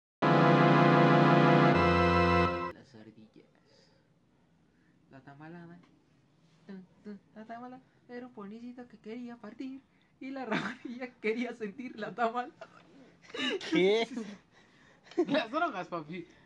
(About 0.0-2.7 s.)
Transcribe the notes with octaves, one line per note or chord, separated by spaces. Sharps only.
D3 E3 F3 G#3 B3 C4
F2 B4 C5 E6